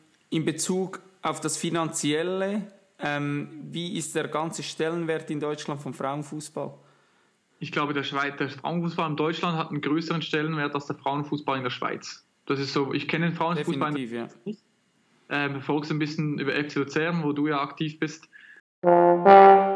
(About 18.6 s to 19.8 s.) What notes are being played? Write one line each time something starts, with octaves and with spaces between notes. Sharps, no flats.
F3
G3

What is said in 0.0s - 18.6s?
in Bezug auf das Finanzielle. Ähm, wie ist der ganze Stellenwert in Deutschland vom Frauenfußball? Ich glaube, der, Schweiz, der Frauenfußball in Deutschland hat einen größeren Stellenwert als der Frauenfußball in der Schweiz. Das ist so, ich kenne den Frauenfußball Definitiv, ja. nicht ähm, verfolgst ein bisschen über FC Luzern, wo du ja aktiv bist,